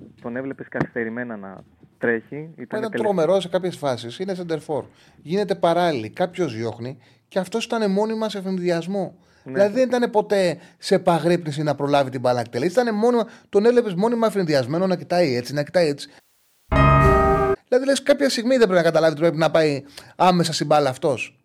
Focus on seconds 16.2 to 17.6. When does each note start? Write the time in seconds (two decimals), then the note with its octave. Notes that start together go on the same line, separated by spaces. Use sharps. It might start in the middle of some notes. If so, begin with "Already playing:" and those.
16.72 C#2 F#2 D#5
17.02 G#1 D4 G4
17.24 E3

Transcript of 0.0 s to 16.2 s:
Τον έβλεπες καθυστερημένα να τρέχει. Ήταν, Ήταν ήταν τελε- τρομερό σε κάποιες φάσεις. Είναι center Γίνεται παράλληλη. Κάποιος διώχνει και αυτός ήταν μόνιμα σε εφημδιασμό. Ναι. Δηλαδή δεν ήταν ποτέ σε επαγρύπνηση να προλάβει την μπάλα να εκτελέσει. Ήταν μόνιμα, τον έβλεπες μόνιμα εφημδιασμένο να κοιτάει έτσι, να κοιτάει έτσι.